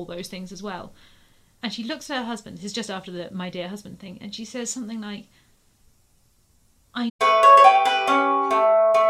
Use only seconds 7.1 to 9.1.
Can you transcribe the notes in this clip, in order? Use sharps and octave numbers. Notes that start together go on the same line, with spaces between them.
A3 B4
C#5
C#5
G4 B4
B4
C#4
A3
A3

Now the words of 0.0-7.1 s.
those things as well. And she looks at her husband. This is just after the "my dear husband" thing, and she says something like, "I